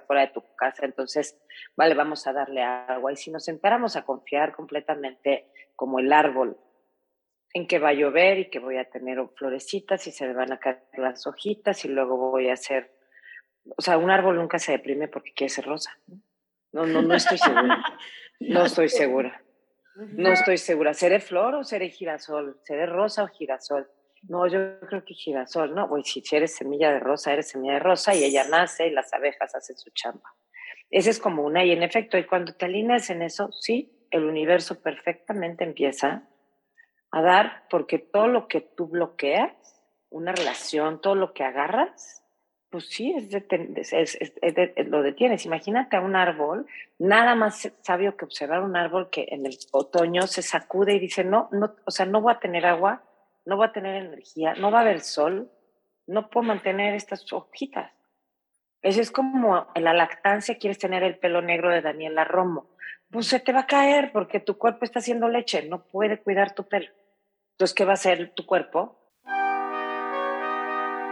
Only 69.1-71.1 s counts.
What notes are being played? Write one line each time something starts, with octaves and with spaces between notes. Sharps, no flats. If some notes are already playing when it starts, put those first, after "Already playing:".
B3 D#4 G4 G5
D#5
C#5
D#5
D#5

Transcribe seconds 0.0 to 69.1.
fuera de tu casa, entonces, vale, vamos a darle agua. Y si nos sentáramos a confiar completamente como el árbol en que va a llover y que voy a tener florecitas y se me van a caer las hojitas y luego voy a hacer, o sea, un árbol nunca se deprime porque quiere ser rosa. No, no, no estoy segura. No estoy segura. No estoy segura. ¿Seré flor o seré girasol? ¿Seré rosa o girasol? No, yo creo que girasol, ¿no? Pues si eres semilla de rosa, eres semilla de rosa y ella nace y las abejas hacen su chamba. Esa es como una, y en efecto, y cuando te alineas en eso, sí, el universo perfectamente empieza a dar, porque todo lo que tú bloqueas, una relación, todo lo que agarras, pues sí, es, lo detienes. Imagínate a un árbol, nada más sabio que observar un árbol que en el otoño se sacude y dice, no, no, o sea, no voy a tener agua, no voy a tener energía, no va a haber sol, no puedo mantener estas hojitas. Eso es como en la lactancia quieres tener el pelo negro de Daniela Romo. Pues se te va a caer porque tu cuerpo está haciendo leche, no puede cuidar tu pelo. Entonces, ¿qué va a hacer tu cuerpo?